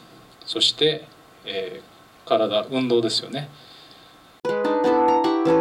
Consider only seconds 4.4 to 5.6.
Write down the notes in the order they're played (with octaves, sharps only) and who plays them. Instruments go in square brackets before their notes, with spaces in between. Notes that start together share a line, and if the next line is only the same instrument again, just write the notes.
[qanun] G#3 B4
D4 D#4
B3 D4 E4 A4
A#5
E4 G4 F#5 C#6
E3 C#4 A4 B4